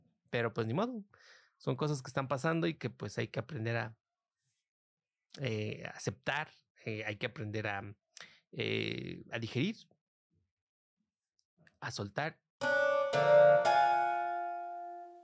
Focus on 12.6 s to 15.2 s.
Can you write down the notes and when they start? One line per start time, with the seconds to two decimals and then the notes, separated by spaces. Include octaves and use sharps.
12.61 C#4 D4
13.13 D3 F3 A#3
13.65 F4 F#5 G#5